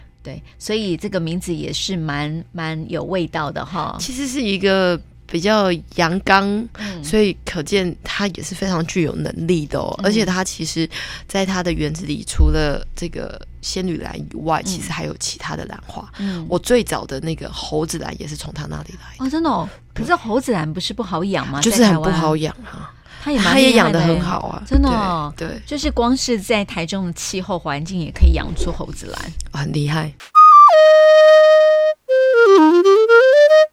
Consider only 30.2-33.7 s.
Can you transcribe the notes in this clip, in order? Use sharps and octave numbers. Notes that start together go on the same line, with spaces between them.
D#6
D6
F5
D#5
C5
A#4
G4
D#4
F4
G4
A4
A#4
C5
D5
D#5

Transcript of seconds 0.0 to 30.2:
对，所以这个名字也是蛮蛮有味道的哈。其实是一个比较阳刚，嗯、所以可见他也是非常具有能力的哦。嗯、而且他其实在他的园子里，除了这个仙女兰以外，嗯、其实还有其他的兰花。嗯，我最早的那个猴子兰也是从他那里来的。哦，真的哦。可是猴子兰不是不好养吗？就是很不好养啊。他也他也养的很好啊，真的哦，对，对，就是光是在台中的气候环境也可以养出猴子来，很厉害。